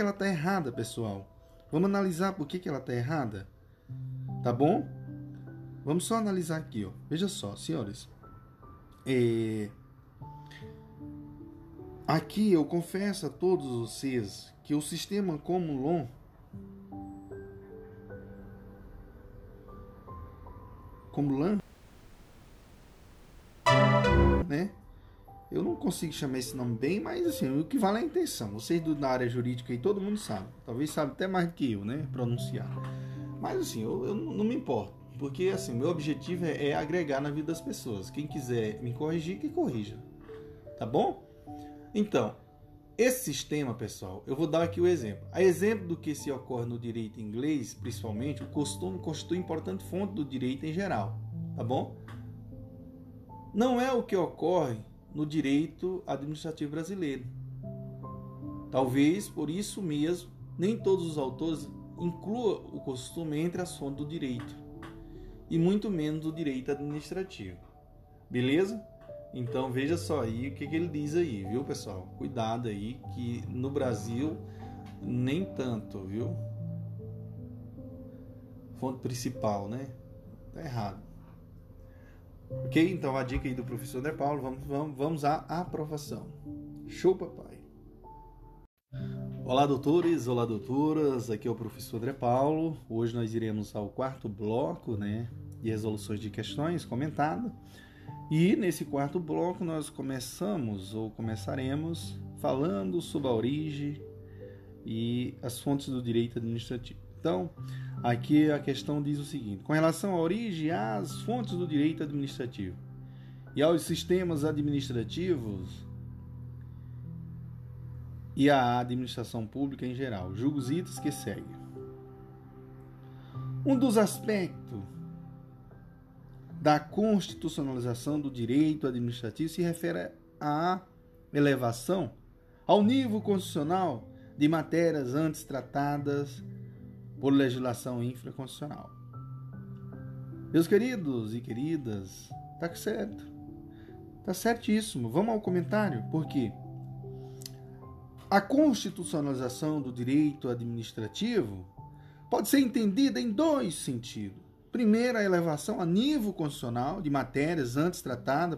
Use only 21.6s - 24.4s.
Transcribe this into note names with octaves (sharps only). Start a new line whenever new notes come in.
C3 G#3 D5 E5 B5
C#2 G2 B4